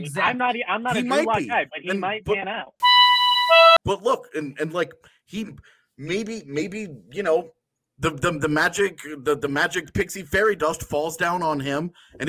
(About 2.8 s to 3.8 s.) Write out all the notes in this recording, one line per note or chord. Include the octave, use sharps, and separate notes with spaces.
B5
E5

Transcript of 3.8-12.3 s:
But look, and and like he maybe maybe you know the the, the magic the, the magic pixie fairy dust falls down on him and